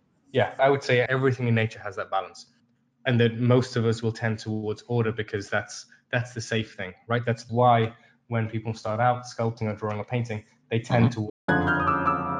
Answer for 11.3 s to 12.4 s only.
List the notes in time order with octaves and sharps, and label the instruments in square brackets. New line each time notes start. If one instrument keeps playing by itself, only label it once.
[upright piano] F#1 F2 D3 F3 F#6 G#6
F6 G6
D#6
D6 E6
D6 E6